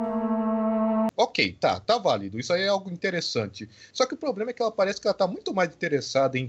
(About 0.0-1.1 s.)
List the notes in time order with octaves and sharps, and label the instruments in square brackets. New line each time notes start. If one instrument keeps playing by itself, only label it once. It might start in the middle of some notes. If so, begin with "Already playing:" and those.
Already playing: [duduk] A3 [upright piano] A#3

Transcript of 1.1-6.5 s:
Ok, tá, tá válido. Isso aí é algo interessante. Só que o problema é que ela parece que ela tá muito mais interessada em